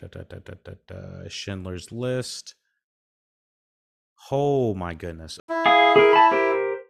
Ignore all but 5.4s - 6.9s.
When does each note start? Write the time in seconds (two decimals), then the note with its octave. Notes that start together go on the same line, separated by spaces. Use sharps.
5.49 E4
5.66 G#4 F5 D#6
5.96 G#4 A#4
6.13 A5 B5
6.31 G4 A#4 C5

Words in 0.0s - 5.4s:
Schindler's List. Oh my goodness.